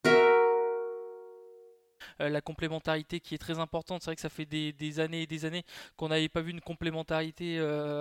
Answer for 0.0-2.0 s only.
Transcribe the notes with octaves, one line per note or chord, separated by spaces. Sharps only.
F#4 A#4 E5